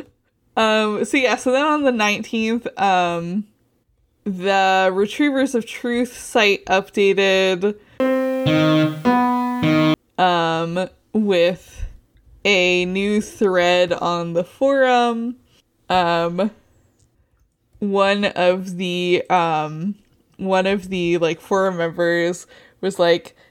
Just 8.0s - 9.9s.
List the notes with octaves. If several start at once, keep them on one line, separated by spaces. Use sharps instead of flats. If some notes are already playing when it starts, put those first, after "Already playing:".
Already playing: C4
D#3
B3
D#3